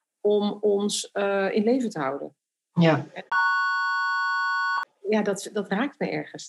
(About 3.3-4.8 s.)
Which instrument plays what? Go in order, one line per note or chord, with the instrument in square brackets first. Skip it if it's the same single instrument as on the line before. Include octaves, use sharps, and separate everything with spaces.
[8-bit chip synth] A#5 C#6 F#6